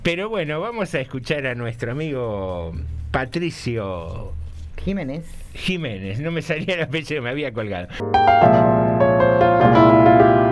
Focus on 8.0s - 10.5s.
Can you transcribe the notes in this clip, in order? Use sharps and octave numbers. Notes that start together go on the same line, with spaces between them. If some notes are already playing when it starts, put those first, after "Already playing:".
Already playing: G#2 G3 A#3
G5
F5
C2 A#2 F3 G#3 E5
C#5
C5
F4
C2 A#2 G#3 F4
E4
E4
F4
G4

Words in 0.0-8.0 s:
Pero bueno, vamos a escuchar a nuestro amigo Patricio Jiménez. Jiménez. No me salía la fecha, me había colgado.